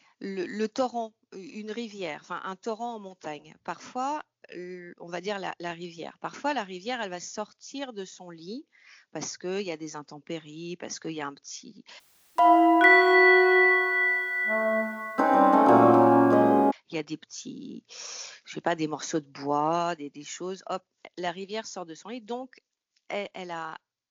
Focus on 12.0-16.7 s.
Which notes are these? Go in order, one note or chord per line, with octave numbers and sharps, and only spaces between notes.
E4 F5 B5
F#4 F#6 B6
A3
C4 C#4 D#4 B4
G3
A3 C#4 D#5
A#2 F#3
C#4
G#3 B4 D#5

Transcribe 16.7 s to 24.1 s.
il y a des petits, je sais pas, des morceaux de bois, des, des choses. Hop, la rivière sort de son lit. Donc, elle, a,